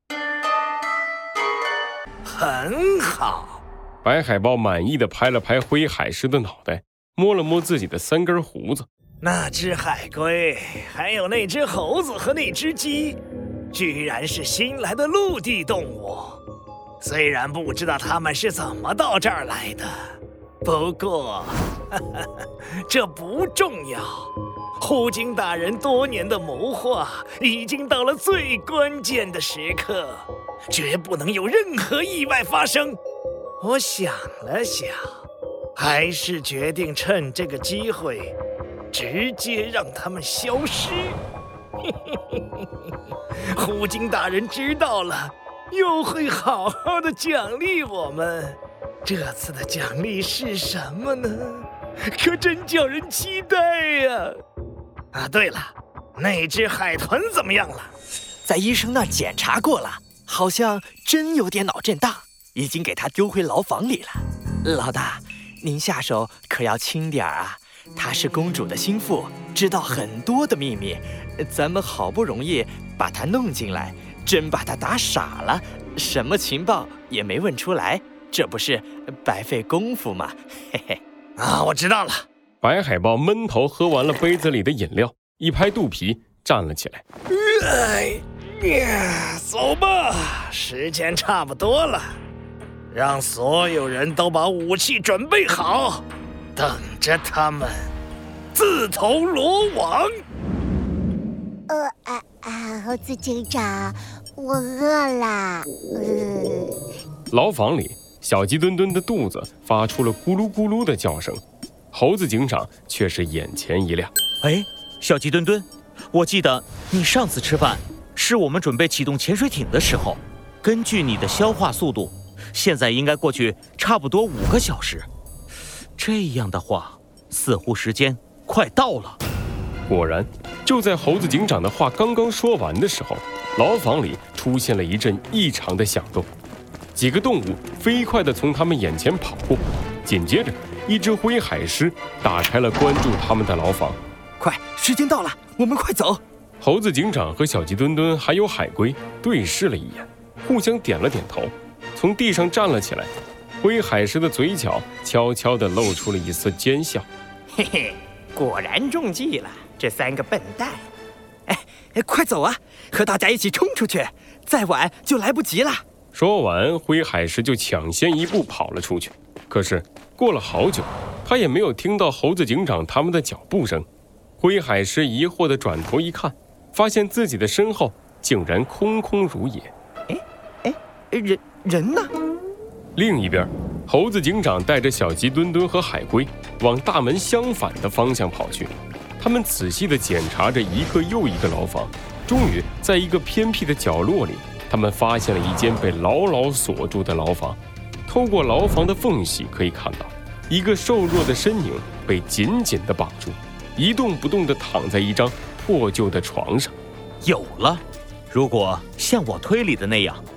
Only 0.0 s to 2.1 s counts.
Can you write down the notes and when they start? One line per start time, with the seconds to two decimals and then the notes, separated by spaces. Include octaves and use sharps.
0.10 D4
0.43 D4 D#5 A5 D#6
0.82 E5
1.35 G#4 A#4 B5 C#6
1.62 D5 F#5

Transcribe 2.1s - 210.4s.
很好。白海豹满意的拍了拍灰海狮的脑袋，摸了摸自己的三根胡子。那只海龟，还有那只猴子和那只鸡，居然是新来的陆地动物。虽然不知道他们是怎么到这儿来的，不过，哈哈这不重要。虎鲸大人多年的谋划已经到了最关键的时刻，绝不能有任何意外发生。我想了想，还是决定趁这个机会，直接让他们消失。虎鲸大人知道了。又会好好的奖励我们，这次的奖励是什么呢？可真叫人期待呀！啊，对了，那只海豚怎么样了？在医生那检查过了，好像真有点脑震荡，已经给他丢回牢房里了。老大，您下手可要轻点儿啊！她是公主的心腹，知道很多的秘密，咱们好不容易把她弄进来。真把他打傻了，什么情报也没问出来，这不是白费功夫吗？嘿嘿，啊，我知道了。白海豹闷头喝完了杯子里的饮料，一拍肚皮站了起来。哎呀，走吧，时间差不多了，让所有人都把武器准备好，等着他们自投罗网。呃啊啊，猴子警长。我饿了。牢房里，小鸡墩墩的肚子发出了咕噜咕噜的叫声，猴子警长却是眼前一亮。哎，小鸡墩墩，我记得你上次吃饭是我们准备启动潜水艇的时候。根据你的消化速度，现在应该过去差不多五个小时。这样的话，似乎时间快到了。果然，就在猴子警长的话刚刚说完的时候。牢房里出现了一阵异常的响动，几个动物飞快地从他们眼前跑过。紧接着，一只灰海狮打开了关注他们的牢房。快，时间到了，我们快走！猴子警长和小鸡墩墩还有海龟对视了一眼，互相点了点头，从地上站了起来。灰海狮的嘴角悄悄地露出了一丝奸笑：“嘿嘿，果然中计了，这三个笨蛋。”哎快走啊！和大家一起冲出去，再晚就来不及了。说完，灰海狮就抢先一步跑了出去。可是过了好久，他也没有听到猴子警长他们的脚步声。灰海狮疑惑地转头一看，发现自己的身后竟然空空如也。哎哎，人人呢？另一边，猴子警长带着小鸡墩墩和海龟往大门相反的方向跑去。他们仔细地检查着一个又一个牢房，终于在一个偏僻的角落里，他们发现了一间被牢牢锁住的牢房。透过牢房的缝隙，可以看到一个瘦弱的身影被紧紧地绑住，一动不动地躺在一张破旧的床上。有了，如果像我推理的那样，